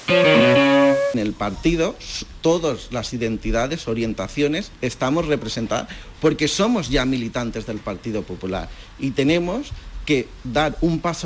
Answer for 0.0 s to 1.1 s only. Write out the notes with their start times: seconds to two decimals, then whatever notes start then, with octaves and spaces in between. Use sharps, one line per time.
0.09 F3 C#5
0.25 D#3
0.34 A#2
0.41 B2
0.56 C#3